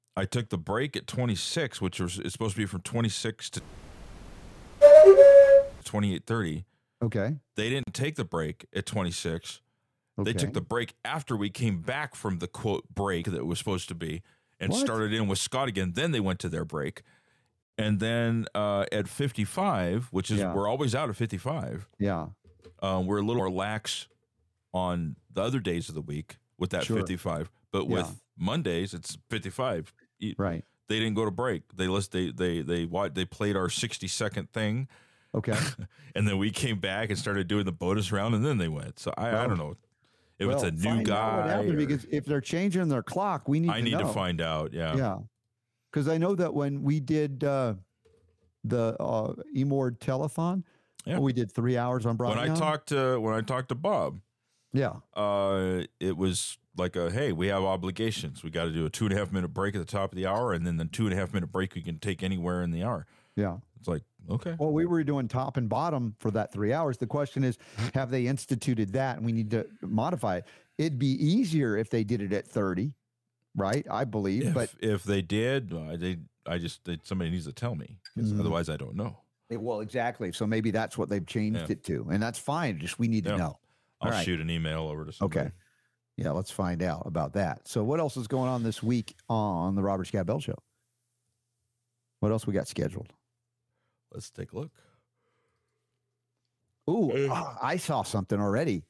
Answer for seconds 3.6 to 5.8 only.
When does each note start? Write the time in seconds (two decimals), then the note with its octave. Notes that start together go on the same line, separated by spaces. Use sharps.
4.82 D5
4.93 D#5
5.05 G4
5.16 C#5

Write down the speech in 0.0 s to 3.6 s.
I took the break at 26, which was it's supposed to be from 26 to